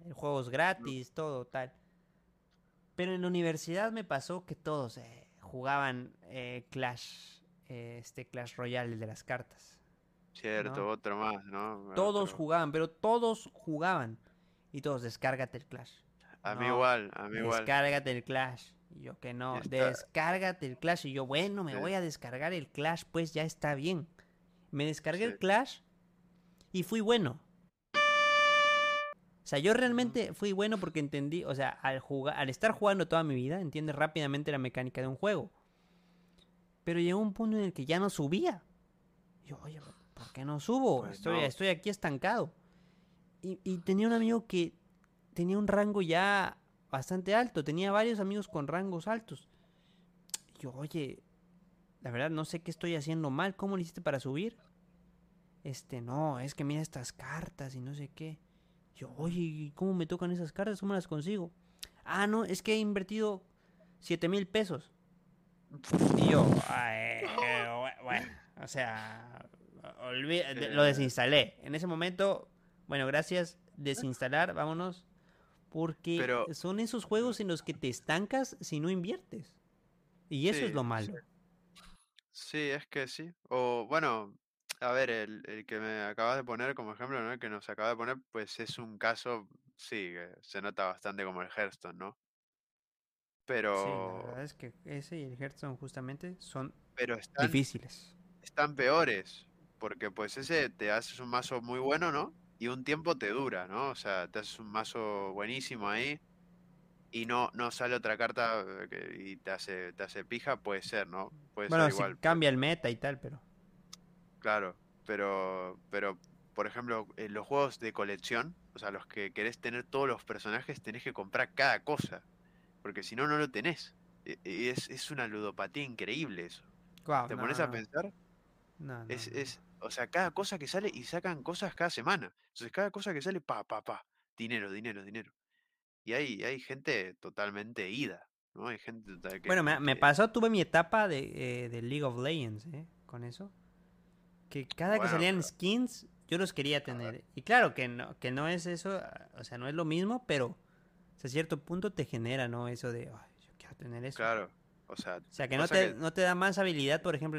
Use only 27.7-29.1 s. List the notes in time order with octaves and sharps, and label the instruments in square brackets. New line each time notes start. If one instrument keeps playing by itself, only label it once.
[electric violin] D5